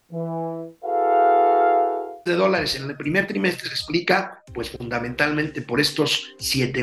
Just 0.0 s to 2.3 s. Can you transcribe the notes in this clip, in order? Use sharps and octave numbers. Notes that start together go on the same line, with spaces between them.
E3
E4 F#4 G#4 A4 B4 F5